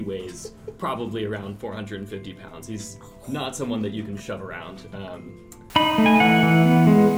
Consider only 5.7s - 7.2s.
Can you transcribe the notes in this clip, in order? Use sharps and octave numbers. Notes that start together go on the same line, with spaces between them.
D#4 B5
A3
G#5
E3 F#5
E3
B3
G#3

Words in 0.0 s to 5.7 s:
weighs probably around 450 pounds. He's not someone that you can shove around. Um,